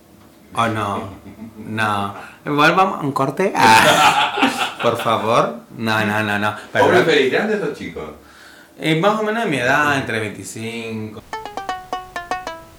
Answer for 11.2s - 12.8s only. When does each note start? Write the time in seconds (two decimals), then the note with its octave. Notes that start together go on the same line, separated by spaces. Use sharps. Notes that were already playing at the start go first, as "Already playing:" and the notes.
11.33 A4
11.45 G#4
11.57 G4
11.69 F#4
11.93 F#4
12.16 F4
12.31 F#4
12.47 E4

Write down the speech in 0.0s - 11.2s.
¿O no? No. Igual vamos a un corte. Ah, por favor. No, no, no, no. Pero- ¿Vos preferís grandes o chicos? eh, más o menos de mi edad, entre 25.